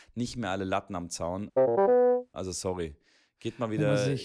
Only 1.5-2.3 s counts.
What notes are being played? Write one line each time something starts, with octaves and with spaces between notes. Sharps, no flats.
C3
A#2
G3
B3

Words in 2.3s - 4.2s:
Also sorry. Geht mal wieder,